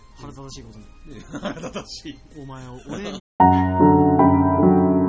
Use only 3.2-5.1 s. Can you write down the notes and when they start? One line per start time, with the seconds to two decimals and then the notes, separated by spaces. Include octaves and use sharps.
3.40 F#2 F#5 A#5
3.80 D3 F#3
4.19 F#2 G5 B5
4.58 D3 F#3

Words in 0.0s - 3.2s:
腹立たしいことに。ね腹立たしい。お前、俺、